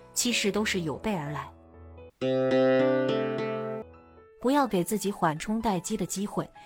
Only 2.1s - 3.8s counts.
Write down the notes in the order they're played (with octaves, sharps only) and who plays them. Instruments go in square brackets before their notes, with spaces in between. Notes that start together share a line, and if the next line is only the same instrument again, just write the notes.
[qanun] C3
C3
D4
A3
A3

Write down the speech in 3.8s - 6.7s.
不要给自己缓冲待机的机会，